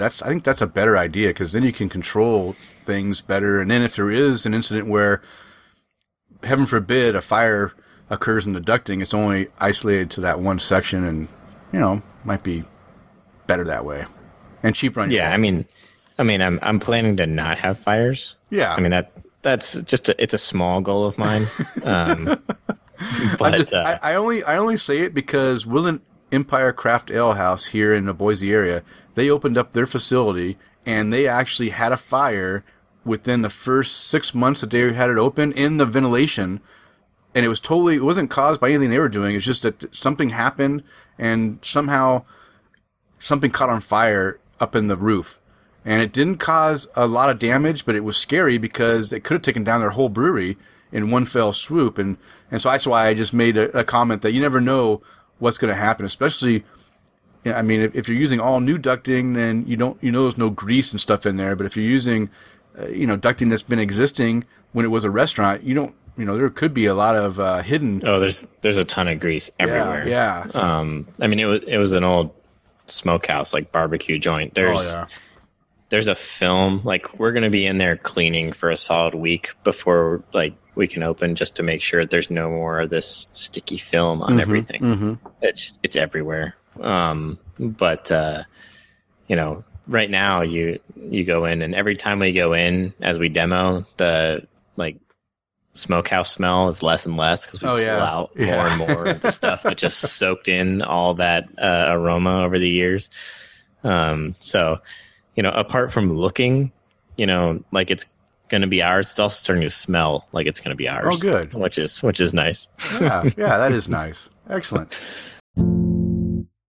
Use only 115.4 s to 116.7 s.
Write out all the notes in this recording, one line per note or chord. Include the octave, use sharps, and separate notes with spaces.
A1 F2 A2 F3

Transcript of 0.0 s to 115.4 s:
That's I think that's a better idea because then you can control things better. And then if there is an incident where, heaven forbid, a fire occurs in the ducting, it's only isolated to that one section, and you know might be better that way and cheaper on yeah, I mean, I mean, I'm I'm planning to not have fires. Yeah. I mean that that's just a, it's a small goal of mine. Um, but I, just- uh, I, I only I only say it because Woodland Empire Craft Ale House here in the Boise area, they opened up their facility and they actually had a fire within the first six months that they had it open in the ventilation. And it was totally it wasn't caused by anything they were doing. It's just that something happened and somehow something caught on fire up in the roof. And it didn't cause a lot of damage, but it was scary because it could have taken down their whole brewery in one fell swoop. And, and so that's why I just made a, a comment that you never know what's going to happen, especially, yeah, I mean, if, if you're using all new ducting, then you don't, you know, there's no grease and stuff in there. But if you're using, uh, you know, ducting that's been existing when it was a restaurant, you don't, you know, there could be a lot of uh, hidden. oh, there's there's a ton of grease everywhere. Yeah. yeah. Um, I mean, it was it was an old smokehouse, like barbecue joint. There's oh, yeah. there's a film. Like we're gonna be in there cleaning for a solid week before like we can open, just to make sure there's no more of this sticky film on everything. Mm-hmm. It's it's everywhere. Um, but uh, you know, right now you you go in, and every time we go in as we demo, the like smokehouse smell is less and less because we Oh, pull out Yeah. more and more of the stuff that just soaked in all that uh, aroma over the years. Um, so, you know, apart from looking, you know, like it's going to be ours, it's also starting to smell like it's going to be ours. Oh, good. Which is which is nice. yeah, yeah, that is nice. Excellent.